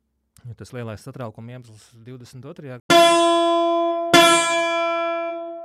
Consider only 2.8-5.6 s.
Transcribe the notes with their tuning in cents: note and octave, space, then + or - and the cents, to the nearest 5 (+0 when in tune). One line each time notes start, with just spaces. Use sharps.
E4 +45
E4 +35